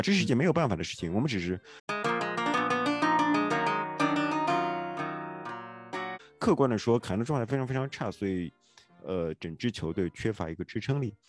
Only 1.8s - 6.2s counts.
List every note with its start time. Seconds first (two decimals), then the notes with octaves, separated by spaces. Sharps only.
1.89 G#3
2.04 A#2 F3 A#3
2.21 G#3
2.37 A#3
2.46 D4
2.54 A#2 F3 B3
2.70 B3
2.86 D4
3.02 A#2 F3 D#4
3.19 D4
3.34 G#3
3.50 F#2 D#3 F#3 A#3
3.66 G#3
3.99 F#2 D#3 F#3 D4
4.16 D4
4.31 D#4
4.47 F#2 D#3 F#3 F4
4.97 F#2 D#3 F#3
5.45 A#2 F#3
5.93 A#2 F#3 F#4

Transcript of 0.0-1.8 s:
这是一件没有办法的事情。我们只是